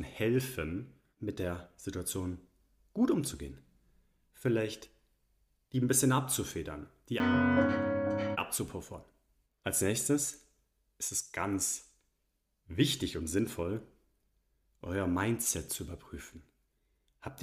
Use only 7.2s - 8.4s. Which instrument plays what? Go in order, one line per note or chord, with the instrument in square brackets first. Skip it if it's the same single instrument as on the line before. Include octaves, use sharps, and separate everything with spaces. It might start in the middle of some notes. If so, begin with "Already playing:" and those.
Already playing: [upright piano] F#2 B3
C#3
G#2 C#4
G#2